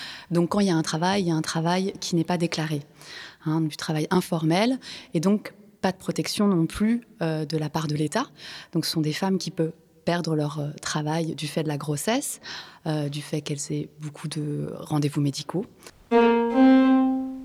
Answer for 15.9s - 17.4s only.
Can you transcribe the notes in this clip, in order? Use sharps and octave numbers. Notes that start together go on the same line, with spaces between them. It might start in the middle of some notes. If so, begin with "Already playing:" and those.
A#3
C4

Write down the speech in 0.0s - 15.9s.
Donc quand il y a un travail, il y a un travail qui n'est pas déclaré, hein, du travail informel, et donc pas de protection non plus euh, de la part de l'État. Donc ce sont des femmes qui peuvent perdre leur euh, travail du fait de la grossesse, euh, du fait qu'elles aient beaucoup de rendez-vous médicaux,